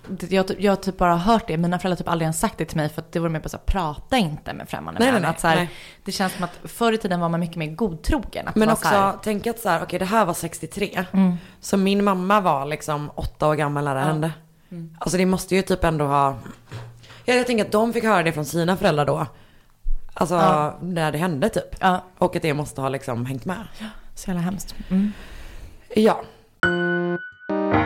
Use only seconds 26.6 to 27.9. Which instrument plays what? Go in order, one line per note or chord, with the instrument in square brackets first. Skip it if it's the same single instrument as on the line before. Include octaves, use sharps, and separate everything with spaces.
[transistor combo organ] F3 [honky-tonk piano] F#6
[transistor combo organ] G3 D#4
[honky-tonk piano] G#1 D#2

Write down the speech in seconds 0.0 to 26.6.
jag, typ- jag har typ bara hört det. Mina föräldrar har typ aldrig ens sagt det till mig. För att det var mer bara så här, prata inte med främmande Nej, män. nej, att så här, nej. Det känns som att förr i tiden var man mycket mer godtrogen. Att Men också, så här, tänk att så här, okej det här var 63. Så min mamma var liksom åtta år gammal när det hände. Alltså det måste ju typ ändå ha... Ja, jag tänker att de fick höra det från sina föräldrar då. Alltså när det hände typ. Ja. Och att det måste ha liksom hängt med. så jävla hemskt. Mm. Ja.